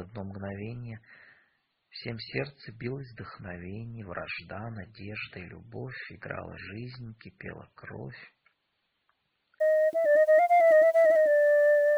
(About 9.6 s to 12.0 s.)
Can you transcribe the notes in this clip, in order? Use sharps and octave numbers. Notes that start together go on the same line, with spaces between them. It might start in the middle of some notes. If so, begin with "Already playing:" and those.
Already playing: D#5
E5
D5
D#5
D#5
F5
F5
E5
D#5
E5
E5
D#5
E5
D#5
D5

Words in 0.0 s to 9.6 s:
одно мгновение Всем сердце билось вдохновение, вражда, надежда и любовь, играла жизнь, кипела кровь.